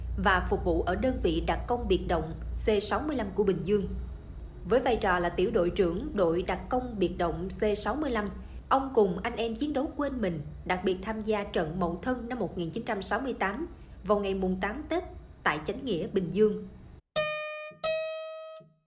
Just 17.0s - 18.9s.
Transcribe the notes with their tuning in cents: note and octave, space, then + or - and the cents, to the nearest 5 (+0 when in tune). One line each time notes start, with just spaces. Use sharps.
D#5 -35
D#5 +40